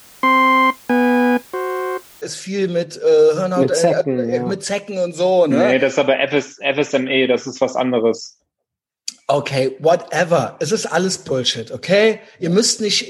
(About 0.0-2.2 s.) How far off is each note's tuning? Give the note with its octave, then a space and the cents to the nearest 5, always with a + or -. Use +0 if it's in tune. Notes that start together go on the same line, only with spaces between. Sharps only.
C4 +0 C6 +0
B3 -5 G#5 -25
F#4 +0 C5 +0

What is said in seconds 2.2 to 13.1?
ist viel mit äh, Hirnhaut, Mit Zecken, äh, äh, ja. mit Zecken und so, ne? Nee, das ist aber FS, FSME, das ist was anderes. Okay, whatever. Es ist alles Bullshit, okay? Ihr müsst nicht